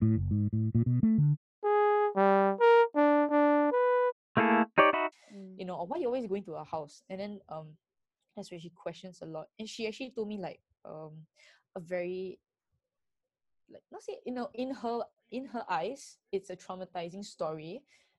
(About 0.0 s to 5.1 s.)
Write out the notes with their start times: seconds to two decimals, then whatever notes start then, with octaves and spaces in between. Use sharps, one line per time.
0.02 A2
0.16 F#1
0.31 G#2
0.53 A2
0.75 A#2
0.86 B2
1.03 A3
1.18 D3
1.64 G#4
2.16 G3
2.60 A#4
2.95 D4
3.30 D4
3.72 B4
4.37 A3 A#3 E4 G#4 A4
4.78 D#4 G4 C#5 D5
4.93 D#4 F#4 E5 B5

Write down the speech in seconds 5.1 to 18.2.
mm. you know or why you always going to her house and then um that's where she questions a lot and she actually told me like um a very like not say you know in her in her eyes it's a traumatizing story